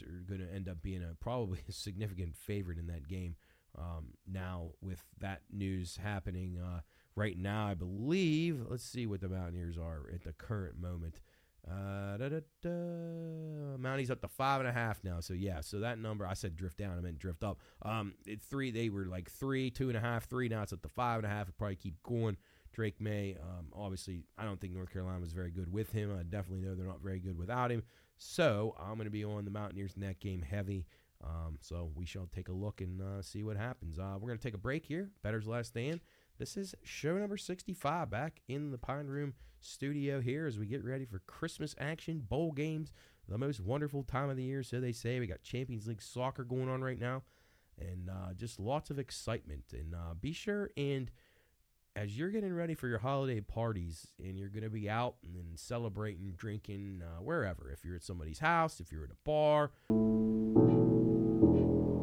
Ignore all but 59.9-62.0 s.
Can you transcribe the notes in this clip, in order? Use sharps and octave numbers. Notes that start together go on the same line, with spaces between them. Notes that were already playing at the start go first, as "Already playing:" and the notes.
Already playing: A2 A3 E4
B1 A2 E3 A3
E1 E2 E3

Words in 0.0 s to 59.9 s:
are going to end up being a probably a significant favorite in that game. Um, now with that news happening uh, right now, I believe. Let's see what the Mountaineers are at the current moment. Uh, da, da, da. Mounties up to five and a half now. So yeah, so that number I said drift down. I meant drift up. Um, at three they were like three, two and a half, three. Now it's up to five and a half. It probably keep going. Drake Maye, Um, obviously, I don't think North Carolina was very good with him. I definitely know they're not very good without him. So I'm going to be on the Mountaineers in that game heavy. Um, so we shall take a look and uh, see what happens. Uh, we're going to take a break here. Bettor's last stand. This is show number 65 back in the Pine Room studio here as we get ready for Christmas action, bowl games, the most wonderful time of the year, so they say. We got Champions League soccer going on right now, and uh, just lots of excitement. And uh, be sure and as you're getting ready for your holiday parties and you're going to be out and celebrating, drinking, uh, wherever, if you're at somebody's house, if you're at a bar,